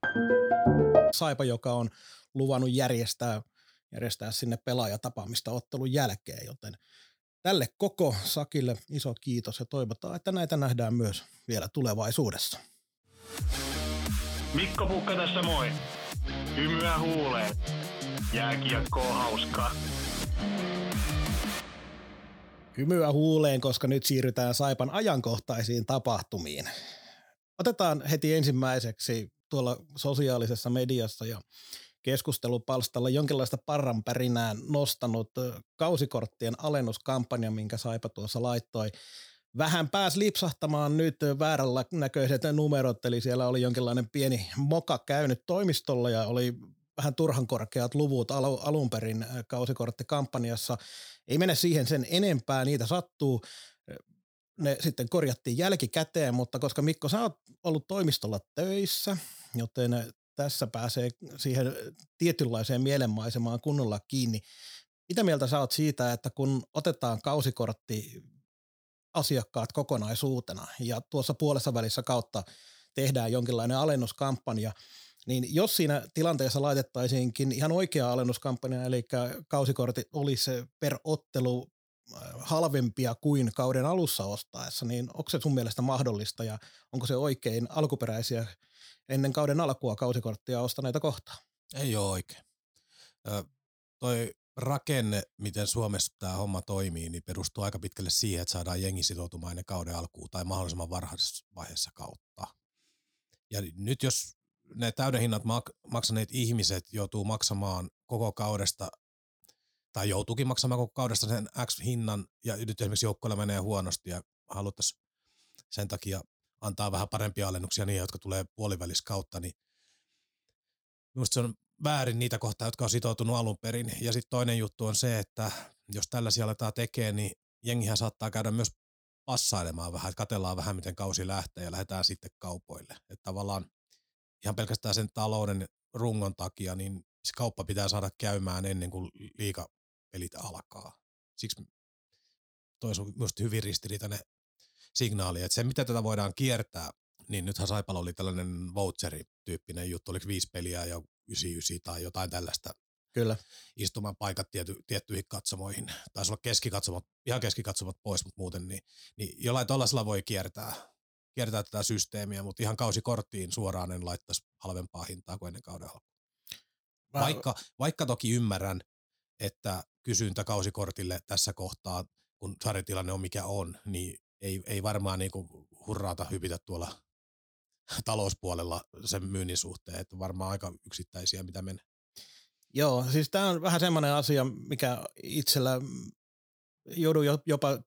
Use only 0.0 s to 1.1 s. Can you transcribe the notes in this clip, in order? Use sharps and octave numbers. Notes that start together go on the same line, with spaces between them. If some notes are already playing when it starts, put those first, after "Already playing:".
G6
A#3
B4
F5
D2
A4
D#5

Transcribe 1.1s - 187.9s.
Saipa, joka on luvannut järjestää, järjestää sinne pelaajatapaamista ottelun jälkeen, joten– Tälle koko Sakille iso kiitos ja toivotaan, että näitä nähdään myös vielä tulevaisuudessa. Mikko Pukka tässä moi. Hymyä huuleen. Jääkiekko hauskaa. Hymyä huuleen, koska nyt siirrytään Saipan ajankohtaisiin tapahtumiin. Otetaan heti ensimmäiseksi tuolla sosiaalisessa mediassa ja keskustelupalstalla jonkinlaista parranpärinää nostanut kausikorttien alennuskampanja, minkä Saipa tuossa laittoi. Vähän pääs lipsahtamaan nyt väärällä näköiset numerot, eli siellä oli jonkinlainen pieni moka käynyt toimistolla ja oli vähän turhan korkeat luvut alun perin kausikorttikampanjassa. Ei mene siihen sen enempää, niitä sattuu. Ne sitten korjattiin jälkikäteen, mutta koska Mikko, sä oot ollut toimistolla töissä, joten tässä pääsee siihen tietynlaiseen mielenmaisemaan kunnolla kiinni. Mitä mieltä sä oot siitä, että kun otetaan kausikortti asiakkaat kokonaisuutena ja tuossa puolessa välissä kautta tehdään jonkinlainen alennuskampanja, niin jos siinä tilanteessa laitettaisiinkin ihan oikea alennuskampanja, eli kausikortti olisi per ottelu äh, halvempia kuin kauden alussa ostaessa, niin onko se sun mielestä mahdollista ja onko se oikein alkuperäisiä ennen kauden alkua kausikorttia ostaneita kohtaan. Ei ole oikein. Ö, toi rakenne, miten Suomessa tämä homma toimii, niin perustuu aika pitkälle siihen, että saadaan jengi sitoutumaan ennen kauden alkuun tai mahdollisimman varhaisessa vaiheessa kautta. Ja nyt jos ne täyden hinnat mak- maksaneet ihmiset joutuu maksamaan koko kaudesta tai joutuukin maksamaan koko kaudesta sen X-hinnan ja nyt esimerkiksi joukkoilla menee huonosti ja haluttaisiin sen takia antaa vähän parempia alennuksia niille, jotka tulee puolivälis kautta, niin minusta se on väärin niitä kohtaa, jotka on sitoutunut alun perin. Ja sitten toinen juttu on se, että jos tällaisia aletaan tekemään, niin jengihän saattaa käydä myös passailemaan vähän, että katellaan vähän, miten kausi lähtee ja lähdetään sitten kaupoille. Että tavallaan ihan pelkästään sen talouden rungon takia, niin se kauppa pitää saada käymään ennen kuin liikapelit alkaa. Siksi toisi on myös hyvin ristiriitainen signaali, että se mitä tätä voidaan kiertää, niin nythän Saipalo oli tällainen voucheri-tyyppinen juttu, oliko viisi peliä ja 99 tai jotain tällaista. Kyllä. Istumaan paikat tiety, tiettyihin katsomoihin. Taisi olla keskikatsomot, ihan keskikatsomot pois, mutta muuten niin, niin jollain tuollaisella voi kiertää, kiertää tätä systeemiä, mutta ihan kausikorttiin suoraan en laittaisi halvempaa hintaa kuin ennen kauden alkua. Vaikka, vaikka toki ymmärrän, että kysyntä kausikortille tässä kohtaa, kun sarjatilanne on mikä on, niin ei, ei varmaan niin hurraata hypitä tuolla talouspuolella sen myynnin suhteen, että varmaan aika yksittäisiä, mitä menee. Joo, siis tämä on vähän semmoinen asia, mikä itsellä joudun jopa